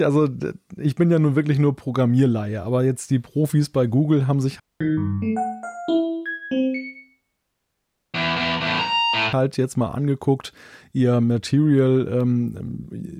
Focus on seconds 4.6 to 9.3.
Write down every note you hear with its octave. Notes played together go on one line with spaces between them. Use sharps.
D#3
G2
A3
F#5
F5
E4
G#6
C4
C#7
E2
E2
E2 A2
A#5
A2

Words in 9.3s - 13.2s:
halt jetzt mal angeguckt, ihr Material, ähm,